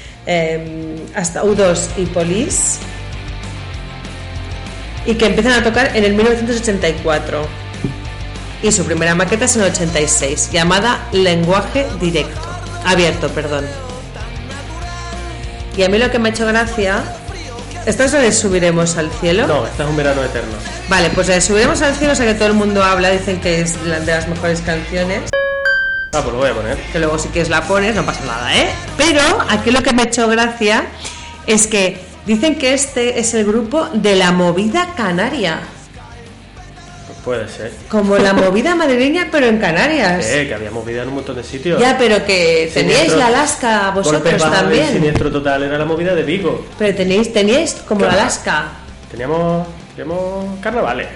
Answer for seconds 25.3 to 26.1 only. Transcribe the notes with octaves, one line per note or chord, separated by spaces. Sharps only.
C#5
G6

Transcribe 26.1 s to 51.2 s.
Ah, pues lo voy a poner. Que luego si quieres la pones, no pasa nada, ¿eh? Pero aquí lo que me ha hecho gracia es que dicen que este es el grupo de la movida canaria. Puede ser. Como la movida madrileña, pero en Canarias. Eh, que había movida en un montón de sitios. Ya, pero que teníais Siniestro- la Alaska vosotros también. Siniestro total era la movida de Vigo. Pero tenéis, teníais como la. Alaska. Teníamos, teníamos carnavales.